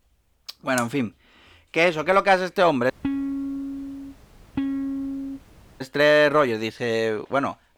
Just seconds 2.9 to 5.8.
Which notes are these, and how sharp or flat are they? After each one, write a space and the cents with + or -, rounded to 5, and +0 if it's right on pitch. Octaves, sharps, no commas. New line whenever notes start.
C#4 -10
C#4 -25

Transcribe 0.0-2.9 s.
Bueno, en fin. ¿Qué es eso? ¿Qué es lo que hace este hombre?